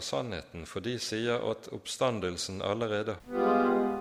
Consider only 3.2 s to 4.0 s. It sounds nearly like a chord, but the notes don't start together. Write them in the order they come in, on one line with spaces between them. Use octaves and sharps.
B3 G3 F4 G#3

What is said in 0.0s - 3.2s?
sannheten, for de sier at oppstandelsen allerede